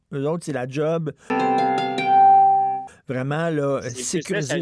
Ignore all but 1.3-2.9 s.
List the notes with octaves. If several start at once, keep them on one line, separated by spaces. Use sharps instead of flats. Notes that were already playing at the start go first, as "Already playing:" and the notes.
Already playing: C3 G3 B3 A4
C5
F5
F5
G5